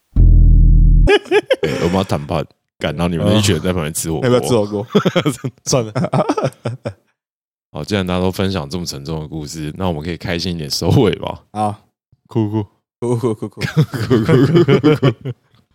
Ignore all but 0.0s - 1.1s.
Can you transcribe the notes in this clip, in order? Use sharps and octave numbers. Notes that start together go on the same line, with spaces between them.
E1 D#3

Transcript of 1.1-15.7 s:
对我们要谈判，赶到你们一群人在旁边吃火锅，要不要吃火锅？算了，好，既然大家都分享这么沉重的故事，那我们可以开心一点收尾吧。好，哭哭，哭哭哭哭，